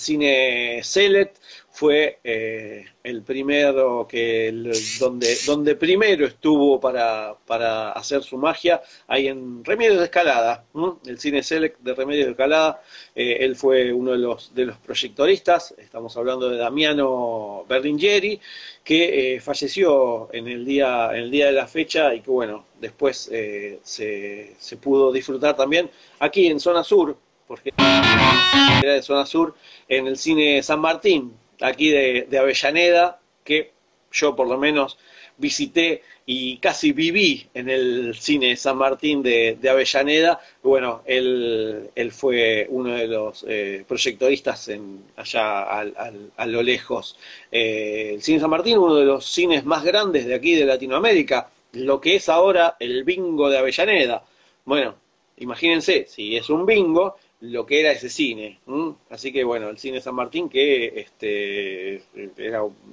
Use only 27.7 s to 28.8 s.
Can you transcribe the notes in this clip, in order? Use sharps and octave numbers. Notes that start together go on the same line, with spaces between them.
C#4 E5
A2 F4
E2 C3
F#4
C#4
F#2 B2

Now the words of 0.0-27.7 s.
cine Select fue eh, el primero que donde, donde primero estuvo para, para, hacer su magia, ahí en Remedios de Escalada, el cine Select de Remedios de Escalada, eh, él fue uno de los, de los proyectoristas, estamos hablando de Damiano Berlingeri, que eh, falleció en el, día, en el día de la fecha y que bueno, después se, se pudo disfrutar también aquí en Zona Sur, porque